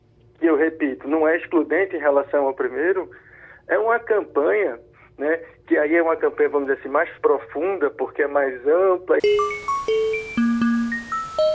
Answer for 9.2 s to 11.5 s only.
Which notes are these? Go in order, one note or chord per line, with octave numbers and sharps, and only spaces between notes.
G#4
D6
C#7
C#6
A4
D7
A#3
A#3
A#6
E6
D#5